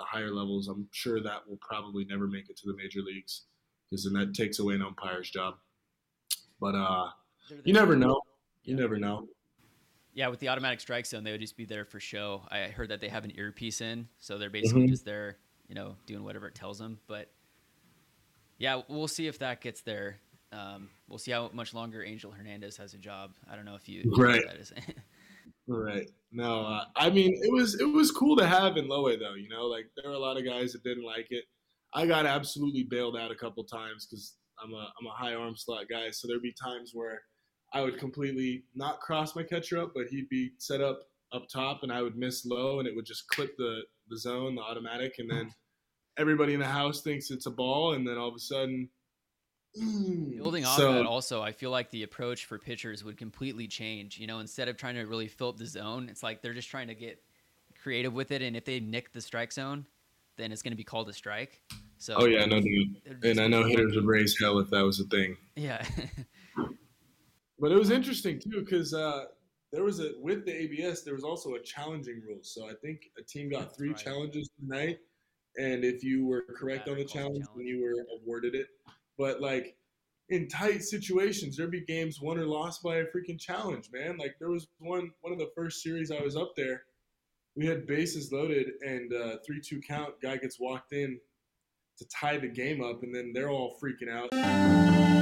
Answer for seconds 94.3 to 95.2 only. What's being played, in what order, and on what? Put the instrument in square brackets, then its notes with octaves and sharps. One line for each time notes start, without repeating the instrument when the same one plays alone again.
[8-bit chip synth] C4
[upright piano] G2 [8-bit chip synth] D4
[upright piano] F2
F2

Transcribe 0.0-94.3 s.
higher levels. I'm sure that will probably never make it to the major leagues because then that takes away an umpire's job. But uh, you never know. You yeah. never know. Yeah, with the automatic strike zone, they would just be there for show. I heard that they have an earpiece in, so they're basically mm-hmm. just there you know, doing whatever it tells them. But yeah, we'll see if that gets there. Um, we'll see how much longer Angel Hernandez has a job. I don't know if you right. that is. right. No, uh, I mean it was it was cool to have in Low though. You know, like there were a lot of guys that didn't like it. I got absolutely bailed out a couple times because I'm a I'm a high arm slot guy. So there'd be times where I would completely not cross my catcher up, but he'd be set up up top, and I would miss low, and it would just clip the the zone, the automatic, and then everybody in the house thinks it's a ball, and then all of a sudden. Building on so, that, also, I feel like the approach for pitchers would completely change. You know, instead of trying to really fill up the zone, it's like they're just trying to get creative with it. And if they nick the strike zone, then it's going to be called a strike. So, oh yeah, no doubt. And I know hitters would raise hell if that was a thing. Yeah. but it was interesting too because uh, there was a with the ABS, there was also a challenging rule. So I think a team got That's three right. challenges tonight, and if you were correct yeah, on the challenge, challenge, then you were awarded it. But like in tight situations, there'd be games won or lost by a freaking challenge, man. Like there was one one of the first series I was up there. We had bases loaded and uh, three two count. Guy gets walked in to tie the game up, and then they're all freaking out.